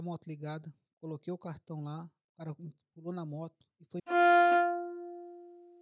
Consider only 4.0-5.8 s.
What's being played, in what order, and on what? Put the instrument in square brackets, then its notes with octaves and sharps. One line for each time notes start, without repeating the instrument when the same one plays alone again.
[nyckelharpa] F4